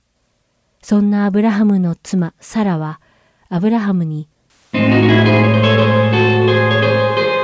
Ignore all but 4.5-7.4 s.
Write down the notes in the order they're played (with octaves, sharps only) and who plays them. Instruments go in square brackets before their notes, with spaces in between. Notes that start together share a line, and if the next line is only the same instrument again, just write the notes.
[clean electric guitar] A2 G#3 C4 D#4
D#4 F#4
F#4
E4 G#4
G#4 C5
C#5
C5
A4 C#5
G#4 C5
F#4 A4
G#4 C5
C#5
G#4 C5
G#4 C5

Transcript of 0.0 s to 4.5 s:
そんなアブラハムの妻サラはアブラハムに